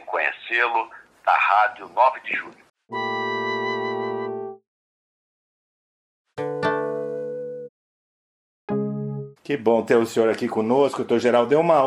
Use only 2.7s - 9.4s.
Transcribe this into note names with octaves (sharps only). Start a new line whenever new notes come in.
A#2 A3 G4 B5
D3 B4
A3 D4
C#3 G#3 G#4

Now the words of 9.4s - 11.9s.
Que bom ter o senhor aqui conosco, doutor Geraldo. É uma